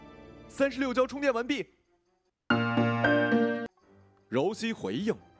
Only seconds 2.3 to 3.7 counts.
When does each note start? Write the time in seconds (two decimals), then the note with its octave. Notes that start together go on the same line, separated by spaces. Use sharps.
2.50 A#2 F6
2.77 A#2
3.04 D4 G6
3.32 A#3